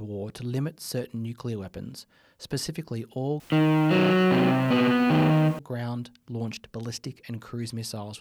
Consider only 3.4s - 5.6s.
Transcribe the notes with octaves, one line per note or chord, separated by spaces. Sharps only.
D#3
F#3
C3
B3
D#3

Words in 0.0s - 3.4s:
War to limit certain nuclear weapons, specifically all